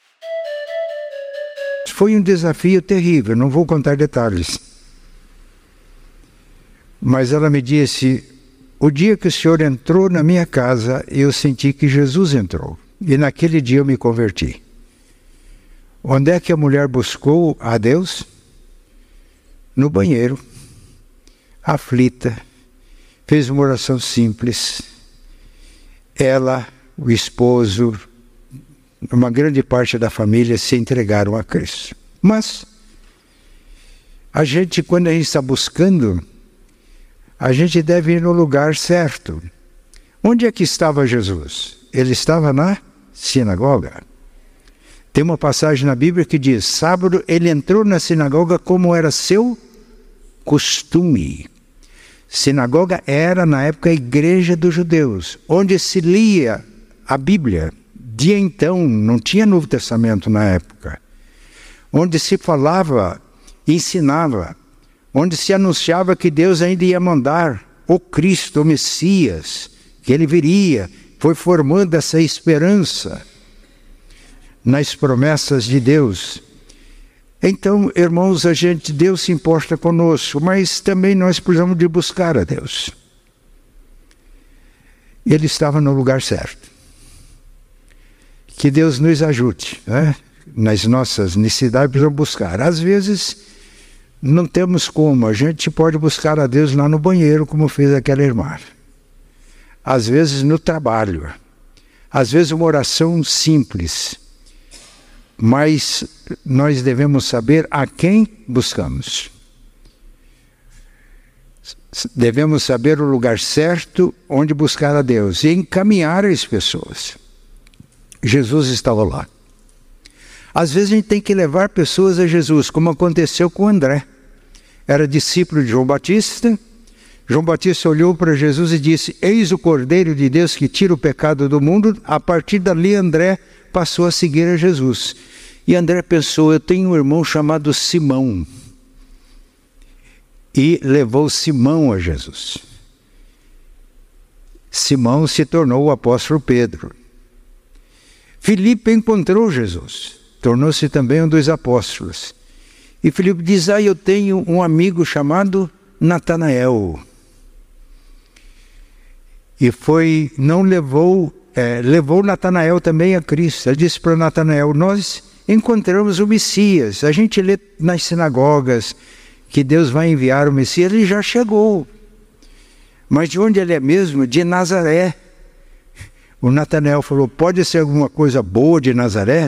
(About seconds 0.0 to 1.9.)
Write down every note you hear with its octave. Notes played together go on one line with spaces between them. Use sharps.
E5
D5
E5
D5
C#5
D5
C#5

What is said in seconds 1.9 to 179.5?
Foi um desafio terrível, não vou contar detalhes. Mas ela me disse: O dia que o senhor entrou na minha casa, eu senti que Jesus entrou. E naquele dia eu me converti. Onde é que a mulher buscou a Deus? No banheiro, aflita fez uma oração simples. Ela, o esposo, uma grande parte da família se entregaram a Cristo. Mas a gente, quando a gente está buscando, a gente deve ir no lugar certo. Onde é que estava Jesus? Ele estava na sinagoga. Tem uma passagem na Bíblia que diz: sábado ele entrou na sinagoga como era seu costume. Sinagoga era, na época, a igreja dos judeus, onde se lia a Bíblia. De então, não tinha Novo Testamento na época. Onde se falava, ensinava, onde se anunciava que Deus ainda ia mandar o Cristo, o Messias, que ele viria, foi formando essa esperança nas promessas de Deus. Então, irmãos, a gente, Deus se importa conosco, mas também nós precisamos de buscar a Deus. Ele estava no lugar certo. Que Deus nos ajude, né? nas nossas necessidades para buscar. Às vezes não temos como, a gente pode buscar a Deus lá no banheiro, como fez aquela irmã. Às vezes no trabalho, às vezes uma oração simples, mas nós devemos saber a quem buscamos. Devemos saber o lugar certo onde buscar a Deus e encaminhar as pessoas. Jesus estava lá. Às vezes a gente tem que levar pessoas a Jesus, como aconteceu com André. Era discípulo de João Batista. João Batista olhou para Jesus e disse: Eis o Cordeiro de Deus que tira o pecado do mundo. A partir dali, André passou a seguir a Jesus. E André pensou: Eu tenho um irmão chamado Simão. E levou Simão a Jesus. Simão se tornou o apóstolo Pedro. Filipe encontrou Jesus, tornou-se também um dos apóstolos. E Filipe diz: Ah, eu tenho um amigo chamado Natanael. E foi, não levou, é, levou Natanael também a Cristo. Ele disse para Natanael: Nós encontramos o Messias. A gente lê nas sinagogas que Deus vai enviar o Messias, ele já chegou. Mas de onde ele é mesmo? De Nazaré. O Natanael falou: pode ser alguma coisa boa de Nazaré?